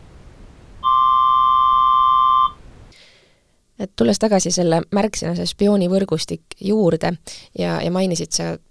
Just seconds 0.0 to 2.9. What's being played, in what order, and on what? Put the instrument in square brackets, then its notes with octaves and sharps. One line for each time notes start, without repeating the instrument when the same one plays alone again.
[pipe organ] C6 D6